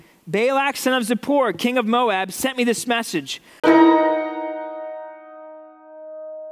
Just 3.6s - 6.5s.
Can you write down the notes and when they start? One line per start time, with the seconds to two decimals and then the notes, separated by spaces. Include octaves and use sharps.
3.64 D#4 E4 A#4 B4 F#5 A#5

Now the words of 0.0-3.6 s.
Balak, son of Zippor, king of Moab, sent me this message.